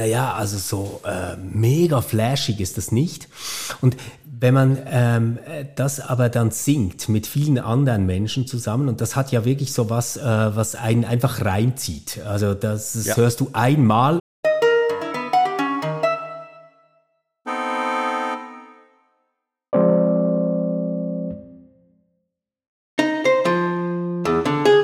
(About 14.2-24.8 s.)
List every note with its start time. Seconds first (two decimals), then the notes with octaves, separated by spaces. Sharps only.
14.44 D#5
14.62 A#4
14.89 G2
15.01 E4
15.14 B3
15.33 F#5
15.45 G4
15.59 C#4
15.82 D#3
16.03 E5
17.46 B3 C4 D#4 A4
19.73 F3 G#3 C4 C5 D5
22.99 D#4
23.25 C5
23.45 F3
24.25 E2
24.45 D3
24.65 G#4